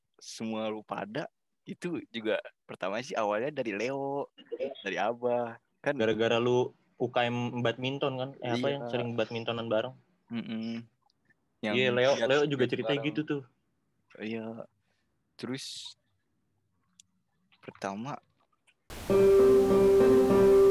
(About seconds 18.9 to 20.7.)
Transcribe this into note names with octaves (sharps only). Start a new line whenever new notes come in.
G3
C4
G3
C4
G3